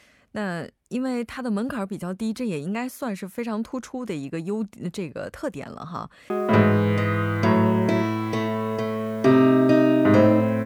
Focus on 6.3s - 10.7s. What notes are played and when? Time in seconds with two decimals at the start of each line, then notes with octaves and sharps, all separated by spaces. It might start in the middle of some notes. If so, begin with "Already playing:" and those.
Already playing: G#3 F#4
6.49 A2
6.53 G#2 E3
6.98 G#3
7.43 A2 F#3
7.89 E4
8.33 A3
8.78 A3
9.24 C3 D#4
9.69 D#4
10.05 G#2
10.14 A2 C4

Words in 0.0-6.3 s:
那因为它的门槛比较低，这也应该算是非常突出的一个优这个特点了哈。